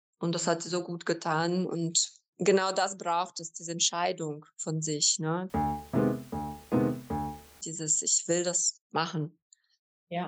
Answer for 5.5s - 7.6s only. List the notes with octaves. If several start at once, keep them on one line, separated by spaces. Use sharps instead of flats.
D2
C3 D#3 G#3 B3
D2
C3 D#3 G#3 B3
D2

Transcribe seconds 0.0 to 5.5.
Und das hat sie so gut getan. Und genau das braucht es, diese Entscheidung von sich, ne?